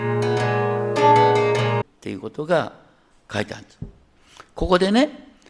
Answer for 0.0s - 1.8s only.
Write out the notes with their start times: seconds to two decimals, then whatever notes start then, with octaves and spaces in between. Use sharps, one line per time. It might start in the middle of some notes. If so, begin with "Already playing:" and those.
Already playing: A#2 G#3
0.22 B3
0.37 A#2 G#3
0.96 A#2 G#3 D4
1.16 B3
1.35 A#3
1.55 A#2 G#3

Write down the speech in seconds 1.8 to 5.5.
ていうことが書いてあるんです。ここでね、